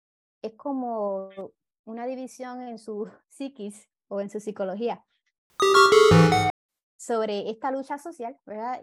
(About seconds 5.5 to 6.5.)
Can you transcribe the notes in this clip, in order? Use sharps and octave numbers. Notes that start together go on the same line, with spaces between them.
G4 D#6
G4 C#6 F6
G#4 A4
G#2 E3
F#5